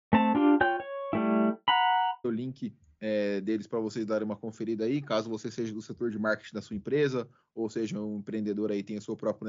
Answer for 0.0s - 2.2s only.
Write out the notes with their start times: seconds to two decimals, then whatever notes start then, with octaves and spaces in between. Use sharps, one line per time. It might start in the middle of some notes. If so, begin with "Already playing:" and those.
0.13 A3 C4 A5
0.35 D4 F4 G4
0.61 F4 C#5 G5 G6
0.80 C#5
1.13 G3 A3 E4
1.68 F#5 A#5 B5